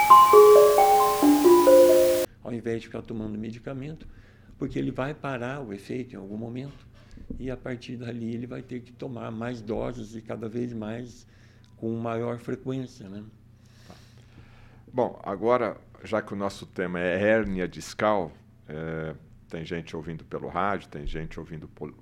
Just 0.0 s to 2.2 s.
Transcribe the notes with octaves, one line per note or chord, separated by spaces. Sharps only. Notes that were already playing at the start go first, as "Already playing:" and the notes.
Already playing: G#5
C6
G#4
D5
G5
C6
D4
F4
C5
D#5